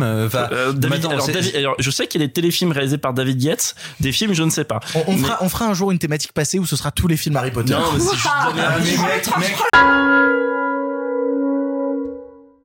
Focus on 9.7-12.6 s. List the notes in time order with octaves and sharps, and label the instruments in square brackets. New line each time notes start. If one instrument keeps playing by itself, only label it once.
[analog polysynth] C#4 A#4 B4 [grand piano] B5 F6 G#6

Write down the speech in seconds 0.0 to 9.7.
Enfin, Euh, David, attends, alors, c'est- David- alors, je sais qu'il y a des téléfilms réalisés par David Yates, des films je ne sais pas. On, on Mais- fera, on fera un jour une thématique passée où ce sera tous les films Harry Potter. Non, mais c'est juste Ah, avis. mec, mec,